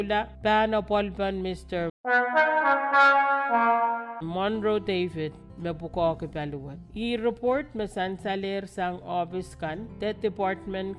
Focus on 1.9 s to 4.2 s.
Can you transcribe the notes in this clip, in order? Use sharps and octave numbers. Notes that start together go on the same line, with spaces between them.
B3
D#4
C#4
C#4
A#3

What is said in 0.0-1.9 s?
la Mr.